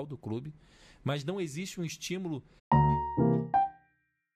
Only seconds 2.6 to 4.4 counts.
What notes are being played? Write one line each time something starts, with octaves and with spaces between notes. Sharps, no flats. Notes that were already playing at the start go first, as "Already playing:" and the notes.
D2 A#5
C3 E3 A#3
G5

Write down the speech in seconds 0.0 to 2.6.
do clube, mas não existe um estímulo